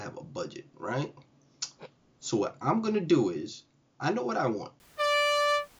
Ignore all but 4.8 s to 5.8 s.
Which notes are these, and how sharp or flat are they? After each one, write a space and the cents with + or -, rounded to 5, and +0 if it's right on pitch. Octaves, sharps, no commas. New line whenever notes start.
D5 -5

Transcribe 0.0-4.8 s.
have a budget, right? So what I'm gonna do is, I know what I want.